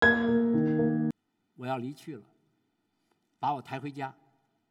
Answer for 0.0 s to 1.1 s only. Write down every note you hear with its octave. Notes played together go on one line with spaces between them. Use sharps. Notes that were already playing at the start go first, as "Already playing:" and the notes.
A#3 G#6
A#3
D#3
A#3